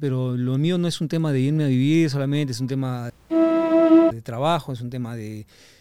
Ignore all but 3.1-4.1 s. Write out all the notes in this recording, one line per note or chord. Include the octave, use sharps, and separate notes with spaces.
E4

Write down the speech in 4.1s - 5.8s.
de trabajo, es un tema de,